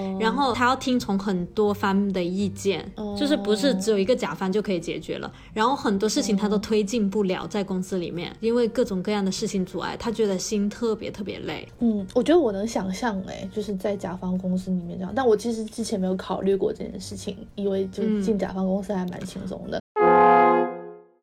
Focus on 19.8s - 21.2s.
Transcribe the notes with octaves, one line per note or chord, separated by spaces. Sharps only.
F3 B3 F4 G#4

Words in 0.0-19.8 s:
然后他要听从很多方的意见，就是不是只有一个甲方就可以解决了。然后很多事情他都推进不了在公司里面。因为各种各样的事情阻碍，他觉得心特别特别累。嗯，我觉得我能想象，哎，就是在甲方公司里面这样。但我其实之前没有考虑过这件事情，因为就进甲方公司还蛮轻松的。